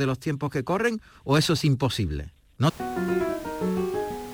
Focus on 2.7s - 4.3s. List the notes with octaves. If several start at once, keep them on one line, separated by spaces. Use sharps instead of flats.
B3 F#4
F#3 F4
F4 F#4
E4
D#4
D#4 A#4
F#3 A4
F#4 G4
D#4 G#4
B3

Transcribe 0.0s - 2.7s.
de los tiempos que corren o eso es imposible? No